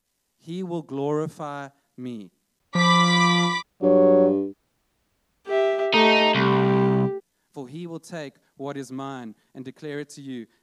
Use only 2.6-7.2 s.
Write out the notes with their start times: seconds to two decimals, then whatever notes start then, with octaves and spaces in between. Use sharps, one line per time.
2.75 F3 B5 D6 B6
3.82 G2 F#3 C#5
5.47 G4 E5
5.94 A3 D#4 G4
6.35 C2 G4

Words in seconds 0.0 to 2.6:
He will glorify me.